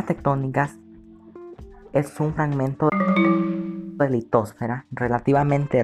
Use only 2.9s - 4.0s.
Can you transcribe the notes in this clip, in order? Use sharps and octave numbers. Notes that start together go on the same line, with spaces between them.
G3
F#3
G3
E4
F3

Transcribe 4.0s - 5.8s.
de litosfera relativamente